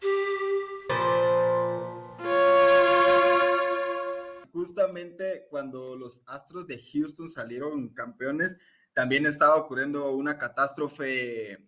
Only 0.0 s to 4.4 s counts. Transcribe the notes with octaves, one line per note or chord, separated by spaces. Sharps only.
G4
A#2 F3 B4 C5
F4 C#5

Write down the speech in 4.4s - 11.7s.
justamente cuando los Astros de Houston salieron campeones, también estaba ocurriendo una catástrofe,